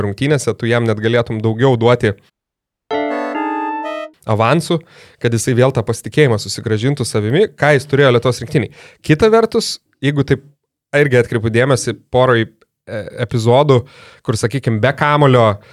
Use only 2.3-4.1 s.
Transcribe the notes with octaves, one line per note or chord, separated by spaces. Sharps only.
D4 A4 E5 F5
B3 C#5 A5
D#4 G#4 A5
D#5 E5